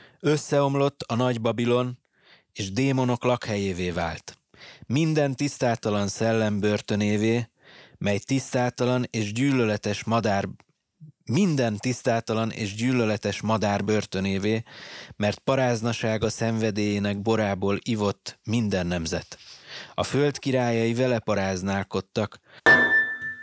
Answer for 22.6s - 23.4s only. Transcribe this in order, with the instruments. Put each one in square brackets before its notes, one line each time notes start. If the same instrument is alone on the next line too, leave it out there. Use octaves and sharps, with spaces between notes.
[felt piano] A6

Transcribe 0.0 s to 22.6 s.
összeomlott a nagy Babilon, és démonok lakhelyévé vált. Minden tisztátalan szellem börtönévé, mely tisztátalan és gyűlöletes madár minden tisztátalan és gyűlöletes madár börtönévé, mert paráznasága szenvedélyének borából ivott minden nemzet. A föld királyai vele paráználkodtak,